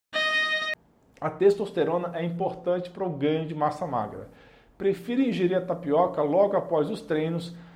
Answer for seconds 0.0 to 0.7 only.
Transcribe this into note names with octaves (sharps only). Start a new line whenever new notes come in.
D#5